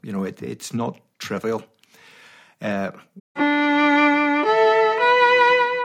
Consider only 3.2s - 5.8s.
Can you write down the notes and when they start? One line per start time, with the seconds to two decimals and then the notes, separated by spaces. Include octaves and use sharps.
3.38 D4
4.45 A4 E5
5.00 B4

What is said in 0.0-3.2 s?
You know it, it's not trivial. Uh,